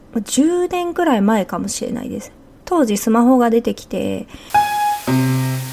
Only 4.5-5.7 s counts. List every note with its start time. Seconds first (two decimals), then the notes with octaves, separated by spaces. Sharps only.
4.54 G#5
5.07 C3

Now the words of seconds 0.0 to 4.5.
10年くらい前かもしれないです。当時スマホが出てきて、